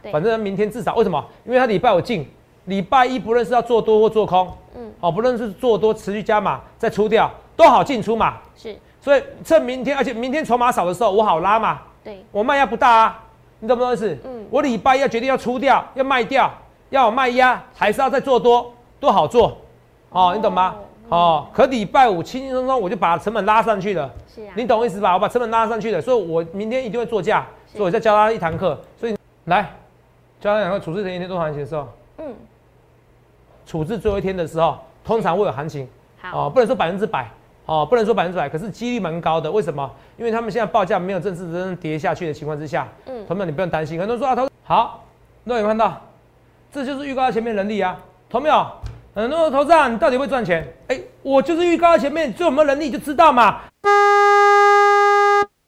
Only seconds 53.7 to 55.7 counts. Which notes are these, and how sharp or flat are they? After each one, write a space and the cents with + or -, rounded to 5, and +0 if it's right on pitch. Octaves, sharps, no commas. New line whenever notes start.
G#4 -35